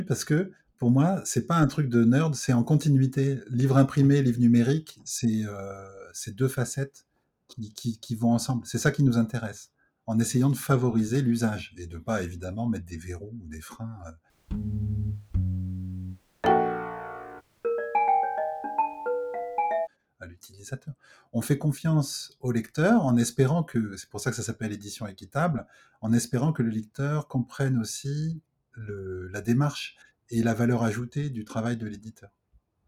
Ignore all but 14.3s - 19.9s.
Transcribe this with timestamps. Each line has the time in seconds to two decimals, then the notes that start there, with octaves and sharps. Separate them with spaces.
14.51 D2 G#2
15.34 F#2
16.44 A#1 F#4 A4 G5
17.65 A#4
17.78 D5
17.95 G#5
18.08 G5
18.23 C#5
18.38 D#5
18.64 D4
18.78 A5
19.06 B4
19.34 F5
19.58 G#5
19.71 E5